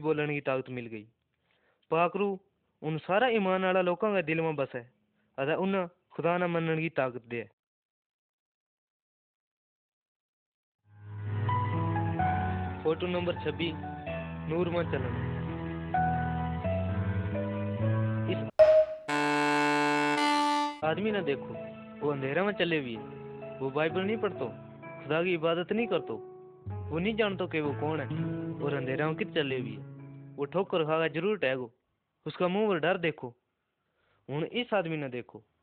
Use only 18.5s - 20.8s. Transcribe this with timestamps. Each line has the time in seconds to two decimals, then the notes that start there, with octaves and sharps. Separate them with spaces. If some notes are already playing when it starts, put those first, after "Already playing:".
18.59 D#5
19.09 D3
20.17 D4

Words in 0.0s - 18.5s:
बोलने की ताकत मिल गई। पाकरू उन सारा ईमान वाला लोगों के दिल में बसे अदा उन्हें खुदा न मनने की ताकत दे। फ़ोटो नंबर छब्बीस नूर में चलन। इस